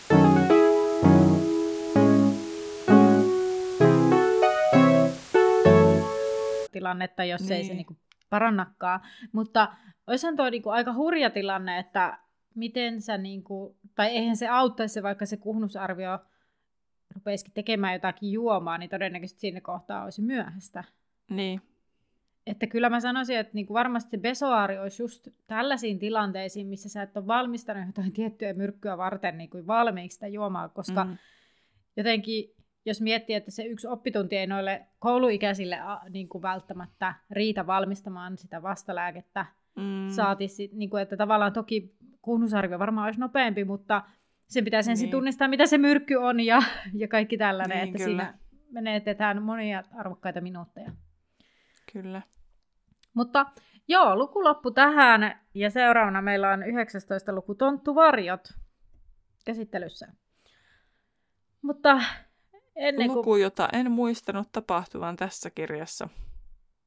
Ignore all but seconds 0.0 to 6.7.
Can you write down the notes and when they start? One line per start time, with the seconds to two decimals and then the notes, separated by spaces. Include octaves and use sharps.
0.10 F#2 D#3 F#3 C#4 A4
0.24 G#4
0.36 F#4
0.50 E4 G#4
1.02 F#2 D#3 F#3 C#4
1.95 A2 G#3 C#4
2.88 A2 G#3 C#4 F#4
3.80 C3 E3 C4 E4 G#4
4.12 F#4 A4
4.42 D#5 F#5
4.72 C3 E3 C4 C#5 E5
5.34 F#4 A4
5.65 F#2 E3 A3 A4 C#5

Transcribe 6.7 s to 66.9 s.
tilannetta, jos niin. ei se niin. niinku parannakaan. Mutta olisihan tuo niinku aika hurja tilanne, että miten sä, niinku, tai eihän se auttaisi, vaikka se kuhnusarvio rupeisikin tekemään jotakin juomaa, niin todennäköisesti siinä kohtaa olisi myöhäistä. Niin. Että kyllä mä sanoisin, että niinku varmasti besoari olisi just tällaisiin tilanteisiin, missä sä et ole valmistanut jotain tiettyä myrkkyä varten niin kuin valmiiksi sitä juomaa, koska mm. jotenkin, jos miettii, että se yksi oppitunti ei noille kouluikäisille niin kuin välttämättä riitä valmistamaan sitä vastalääkettä, mm. saati, niin kuin, että tavallaan toki kuhnusarvio varmaan olisi nopeampi, mutta sen pitäisi ensin niin. tunnistaa, mitä se myrkky on ja, ja kaikki tällainen, niin, että kyllä. siinä menetetään monia arvokkaita minuutteja. Kyllä. Mutta joo, luku loppu tähän ja seuraavana meillä on 19 luku Tonttuvarjot käsittelyssä. Mutta ennen kuin... Luku, jota en muistanut tapahtuvan tässä kirjassa.